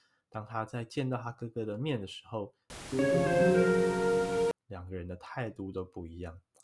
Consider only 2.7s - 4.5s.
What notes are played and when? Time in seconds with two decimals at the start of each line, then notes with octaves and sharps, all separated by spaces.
2.92 C3
2.98 C#3 C#5
3.13 F3
3.26 F3 C5
3.40 F#3
3.55 A#4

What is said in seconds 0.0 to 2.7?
当他在见到他哥哥的面的时候，